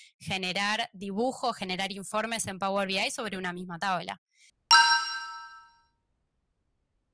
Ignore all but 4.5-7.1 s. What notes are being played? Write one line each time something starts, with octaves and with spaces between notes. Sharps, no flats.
A#5 E6 G6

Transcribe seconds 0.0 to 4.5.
generar dibujos, generar informes en Power BI sobre una misma tabla.